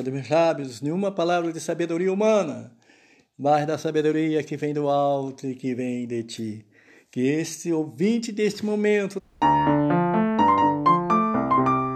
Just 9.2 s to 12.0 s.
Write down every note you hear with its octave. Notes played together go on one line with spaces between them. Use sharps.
D2 A#5
D3
F3
A3
G2 A#5
C6
A#5
D3
F3 C6
A3 D6
C2
C6
C3
D6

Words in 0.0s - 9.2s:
dos meus lábios, nenhuma palavra de sabedoria humana, mas da sabedoria que vem do alto e que vem de ti que este ouvinte deste momento,